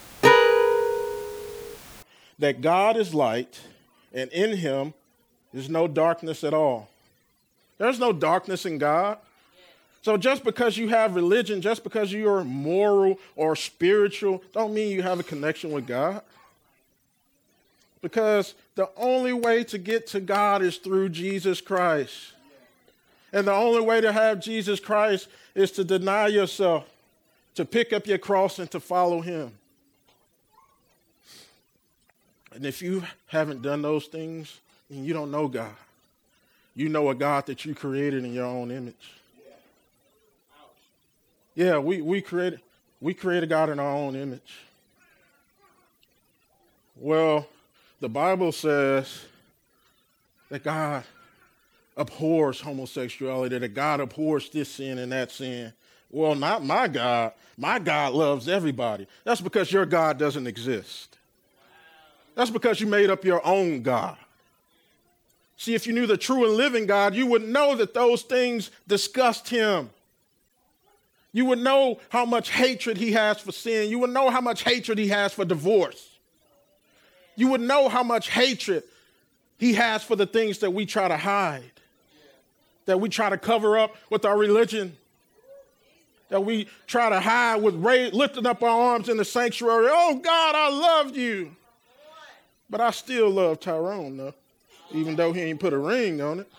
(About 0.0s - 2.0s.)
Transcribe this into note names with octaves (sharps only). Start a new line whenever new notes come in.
G#4 A#4 B4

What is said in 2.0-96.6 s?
that God is light and in him is no darkness at all. There's no darkness in God. So just because you have religion, just because you are moral or spiritual, don't mean you have a connection with God. Because the only way to get to God is through Jesus Christ. And the only way to have Jesus Christ is to deny yourself, to pick up your cross and to follow him. And if you haven't done those things, then you don't know God. You know a God that you created in your own image. Yeah, we, we created we created God in our own image. Well, the Bible says that God abhors homosexuality, that God abhors this sin and that sin. Well, not my God. My God loves everybody. That's because your God doesn't exist. That's because you made up your own God. See, if you knew the true and living God, you would know that those things disgust him. You would know how much hatred he has for sin. You would know how much hatred he has for divorce. You would know how much hatred he has for the things that we try to hide, that we try to cover up with our religion, that we try to hide with lifting up our arms in the sanctuary. Oh God, I love you. But I still love Tyrone, though, even though he ain't put a ring on it.